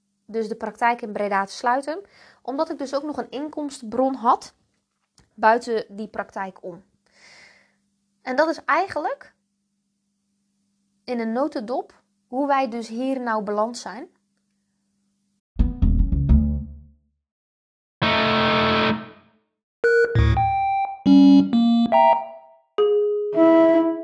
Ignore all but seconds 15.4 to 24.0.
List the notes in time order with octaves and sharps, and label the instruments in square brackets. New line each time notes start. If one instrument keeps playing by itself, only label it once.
[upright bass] B3
D#1
C#4
C#2
D2
[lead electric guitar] A3 D#4
[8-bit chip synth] A#4 F#6
D2 A2
G5
G3 C#4
A#3
E5 G5 A#5
[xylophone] G#4
[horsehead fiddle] E4 [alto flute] E5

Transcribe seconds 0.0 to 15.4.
dus de praktijk in Breda te sluiten. Omdat ik dus ook nog een inkomstenbron had buiten die praktijk om. En dat is eigenlijk in een notendop hoe wij dus hier nou beland zijn.